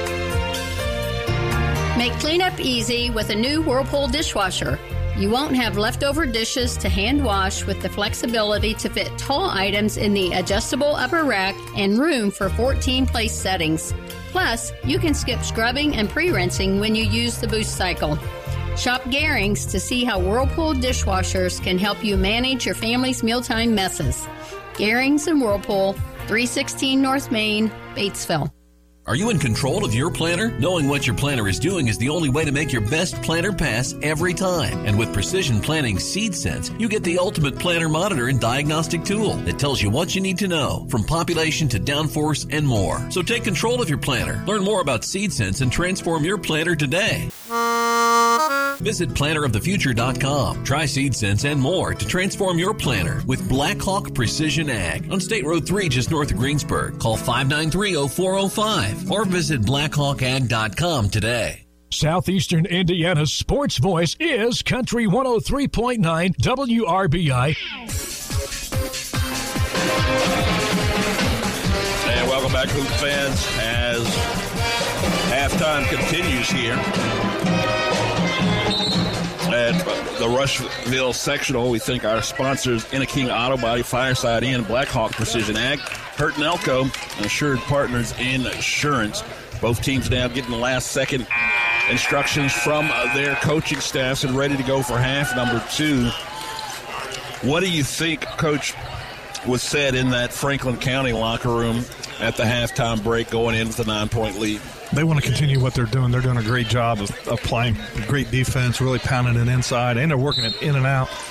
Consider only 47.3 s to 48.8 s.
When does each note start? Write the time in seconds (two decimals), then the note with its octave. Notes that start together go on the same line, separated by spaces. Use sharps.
47.46 A#3
48.38 D#4
48.48 C#4